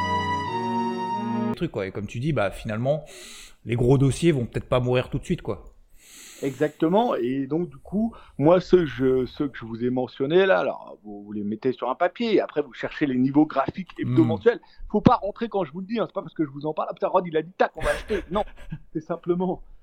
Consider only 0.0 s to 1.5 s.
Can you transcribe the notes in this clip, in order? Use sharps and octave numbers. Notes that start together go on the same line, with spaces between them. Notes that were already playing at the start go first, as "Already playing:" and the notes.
Already playing: F#2 D#3 G#3 B5
A#2 F#3 A#5
A#2 G#3